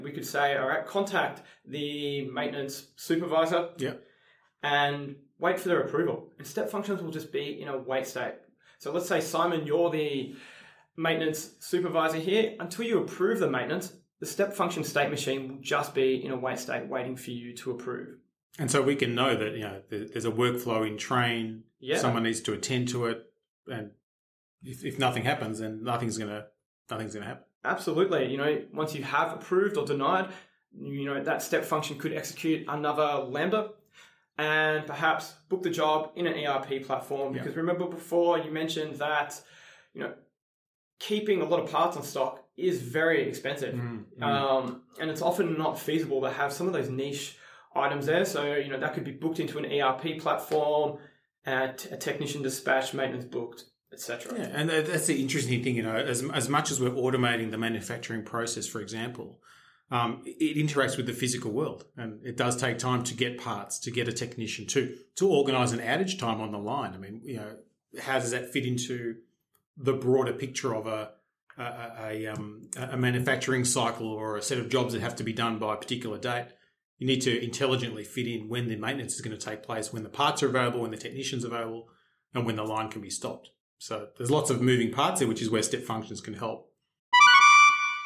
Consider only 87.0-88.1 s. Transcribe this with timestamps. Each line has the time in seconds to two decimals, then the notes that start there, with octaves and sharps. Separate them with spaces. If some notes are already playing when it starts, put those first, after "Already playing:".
87.13 B5
87.20 D6
87.27 F#6
87.34 C#6
87.40 D6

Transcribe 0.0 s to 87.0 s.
We could say, all right, contact the maintenance supervisor Yeah. and wait for their approval. And step functions will just be in a wait state. So let's say, Simon, you're the maintenance supervisor here. Until you approve the maintenance, the step function state machine will just be in a wait state waiting for you to approve. And so we can know that, you know, there's a workflow in train. Yeah. Someone needs to attend to it. And if, if nothing happens, then nothing's going to, nothing's going to happen. Absolutely. You know, once you have approved or denied, you know, that step function could execute another Lambda and perhaps book the job in an ERP platform. Because remember before you mentioned that, you know, keeping a lot of parts on stock is very expensive. Um, and it's often not feasible to have some of those niche items there. So, you know, that could be booked into an ERP platform, at a technician dispatch, maintenance booked, etc. Yeah, and that's the interesting thing, you know, as, as much as we're automating the manufacturing process, for example, um, it interacts with the physical world, and it does take time to get parts, to get a technician, to to organise an outage time on the line. I mean, you know, how does that fit into the broader picture of a a, a, um, a manufacturing cycle or a set of jobs that have to be done by a particular date? You need to intelligently fit in when the maintenance is going to take place, when the parts are available, when the technician's available, and when the line can be stopped. So there's lots of moving parts there, which is where step functions can help